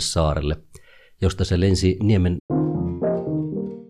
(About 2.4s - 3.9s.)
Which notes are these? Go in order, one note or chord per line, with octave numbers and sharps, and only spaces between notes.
D#3 C4 F4
F2
F3 A#3 G4 D#5
D#3
G3 A#3